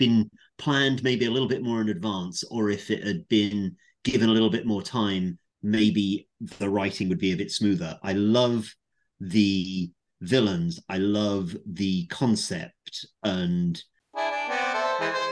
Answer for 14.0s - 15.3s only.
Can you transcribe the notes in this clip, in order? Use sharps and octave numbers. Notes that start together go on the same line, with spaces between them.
D4 E4 G#4
D4
B3 C4 D5
A4 C5 E5
E3 G#3 C5
C5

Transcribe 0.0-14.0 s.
been planned maybe a little bit more in advance or if it had been given a little bit more time maybe the writing would be a bit smoother. I love the villains. I love the concept and